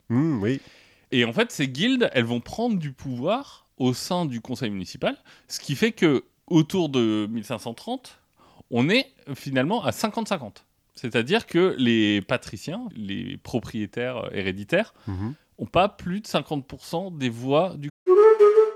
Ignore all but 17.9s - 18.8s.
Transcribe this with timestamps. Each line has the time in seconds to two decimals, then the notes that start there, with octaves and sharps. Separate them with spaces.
18.07 F#4
18.16 G#4
18.23 A4
18.39 G#4
18.55 A4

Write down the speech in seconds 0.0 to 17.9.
Mhm, oui. Et en fait, ces guildes, elles vont prendre du pouvoir au sein du conseil municipal, ce qui fait que autour de 1530, on est finalement à 50-50. C'est-à-dire que les patriciens, les propriétaires héréditaires, n'ont pas plus de 50% des voix du